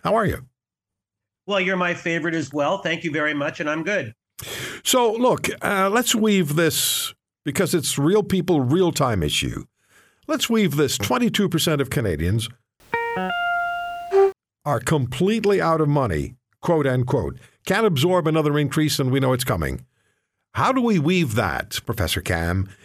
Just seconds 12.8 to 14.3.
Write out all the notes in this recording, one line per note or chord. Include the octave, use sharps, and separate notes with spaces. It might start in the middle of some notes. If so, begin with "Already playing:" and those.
A#4
F#3
F5
G4